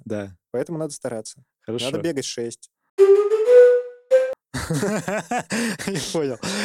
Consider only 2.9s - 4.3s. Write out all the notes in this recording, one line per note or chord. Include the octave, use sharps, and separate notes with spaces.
G4
G#4
A4
B4
C5